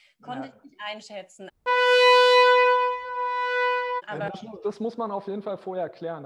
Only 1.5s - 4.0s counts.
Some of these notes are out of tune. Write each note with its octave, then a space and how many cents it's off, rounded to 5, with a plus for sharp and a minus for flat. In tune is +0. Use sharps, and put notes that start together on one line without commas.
B4 +10
B4 +5